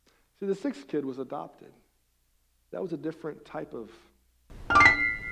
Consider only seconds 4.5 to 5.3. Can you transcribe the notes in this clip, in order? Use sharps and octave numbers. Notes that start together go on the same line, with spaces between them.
F6
D6
C7
B6